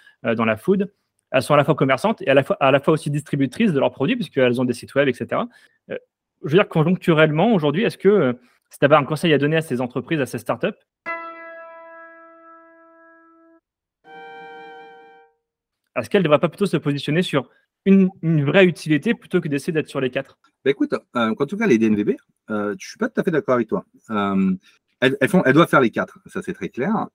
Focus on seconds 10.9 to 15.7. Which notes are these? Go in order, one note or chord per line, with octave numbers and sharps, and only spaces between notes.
E4 E5
A#4 G5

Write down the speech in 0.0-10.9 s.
euh, dans la food. Elles sont à la fois commerçantes et à la fois, à la fois aussi distributrices de leurs produits, puisqu'elles ont des sites web, etc. je veux dire, conjoncturellement, aujourd'hui, est-ce que si tu un conseil à donner à ces entreprises, à ces startups,